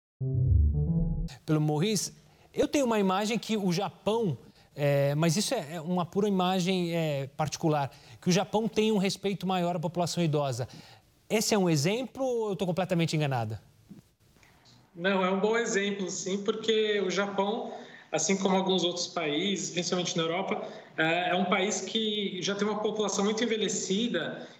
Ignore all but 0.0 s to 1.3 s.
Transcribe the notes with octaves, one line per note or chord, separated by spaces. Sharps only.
C3
G2
D2
D3
E3
D#1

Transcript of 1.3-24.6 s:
pelo Morris, eu tenho uma imagem que o Japão é, mas isso é, é uma pura imagem é, particular, que o Japão tem um respeito maior à população idosa. Esse é um exemplo ou eu estou completamente enganada? Não, é um bom exemplo, sim, porque o Japão, assim como alguns outros países, principalmente na Europa, é, é um país que já tem uma população muito envelhecida